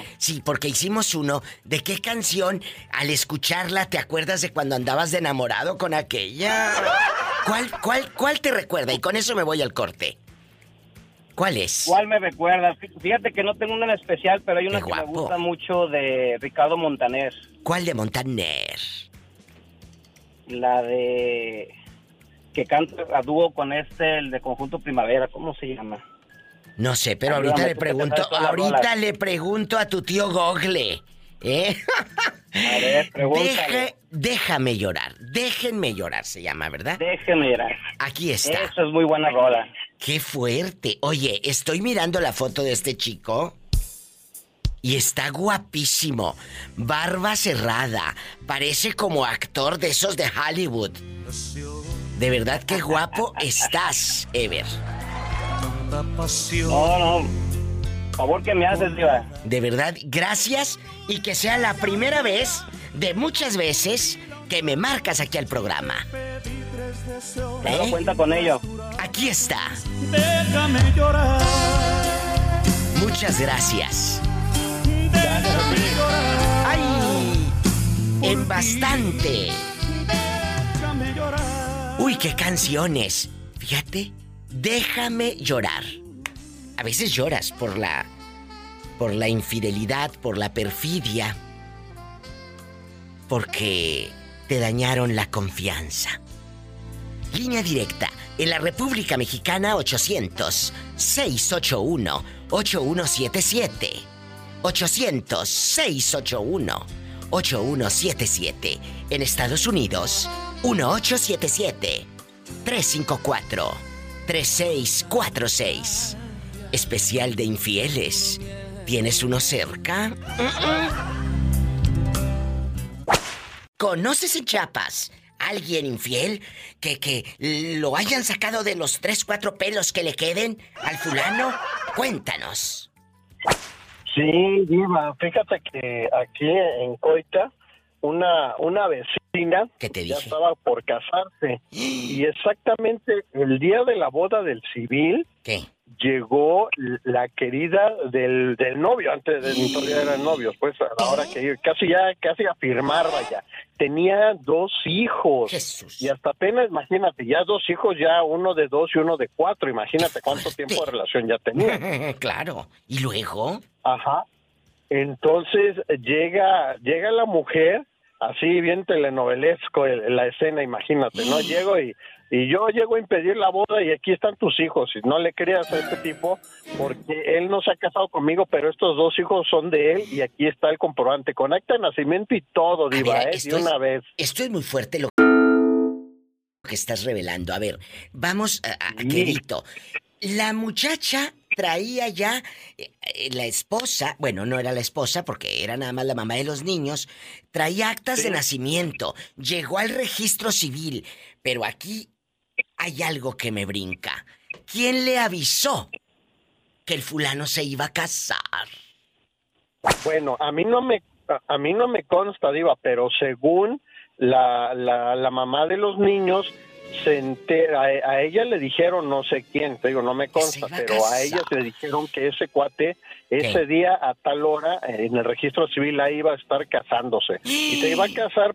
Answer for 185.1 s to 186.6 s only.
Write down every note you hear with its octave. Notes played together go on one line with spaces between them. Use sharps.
C4 E4 A4 F6